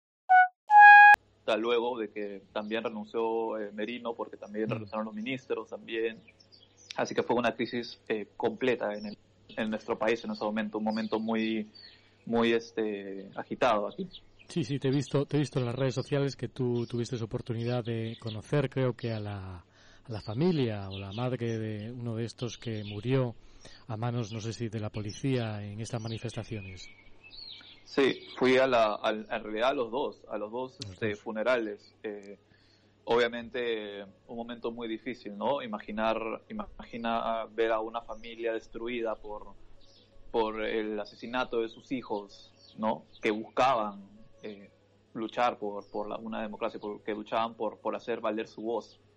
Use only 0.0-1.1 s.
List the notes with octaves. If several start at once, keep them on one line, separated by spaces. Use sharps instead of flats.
F#5
G#5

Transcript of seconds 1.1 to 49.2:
luego de que también renunció Merino, porque también renunciaron los ministros también. Así que fue una crisis completa en el en nuestro país en ese momento, un momento muy, muy este, agitado aquí. Sí, sí, te he visto, te he visto en las redes sociales que tú tuviste oportunidad de conocer, creo que a la, a la familia o la madre de uno de estos que murió a manos, no sé si de la policía en estas manifestaciones. Sí, fui a la, en realidad a los dos, a los dos este, funerales. Eh, obviamente un momento muy difícil, ¿no? Imaginar, imagina ver a una familia destruida por, por el asesinato de sus hijos, ¿no? Que buscaban eh, luchar por, por la, una democracia, que luchaban por, por hacer valer su voz